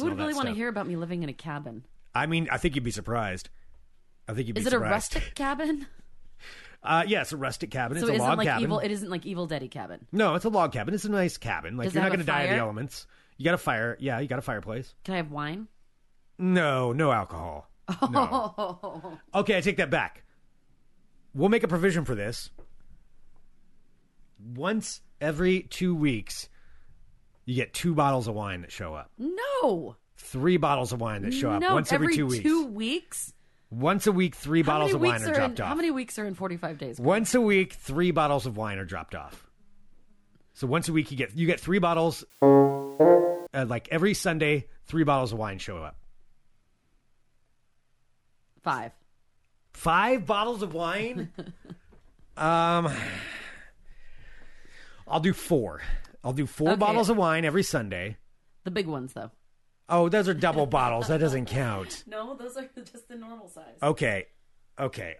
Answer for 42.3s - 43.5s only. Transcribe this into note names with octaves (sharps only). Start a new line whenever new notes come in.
C#3
D#3
F3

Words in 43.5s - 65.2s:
Uh, like every Sunday, three bottles of wine show up. Five. Five bottles of wine. um, I'll do four. I'll do four Okay. bottles of wine every Sunday. The big ones, though. Oh, those are double bottles. That doesn't count. No, those are just the normal size. Okay, okay.